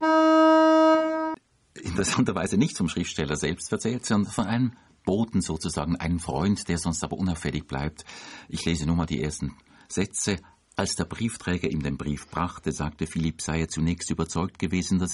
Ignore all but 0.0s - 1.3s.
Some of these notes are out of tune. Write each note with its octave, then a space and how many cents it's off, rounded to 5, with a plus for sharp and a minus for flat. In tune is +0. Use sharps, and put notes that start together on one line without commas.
D#4 +35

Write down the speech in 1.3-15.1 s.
interessanterweise nicht vom Schriftsteller selbst erzählt, sondern von einem Boten sozusagen, einem Freund, der sonst aber unauffällig bleibt. Ich lese nur mal die ersten Sätze. Als der Briefträger ihm den Brief brachte, sagte Philipp, sei er zunächst überzeugt gewesen, dass